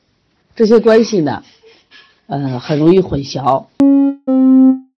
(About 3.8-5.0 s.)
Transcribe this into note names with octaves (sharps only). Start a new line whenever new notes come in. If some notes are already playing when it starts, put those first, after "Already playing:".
Already playing: C#4
C4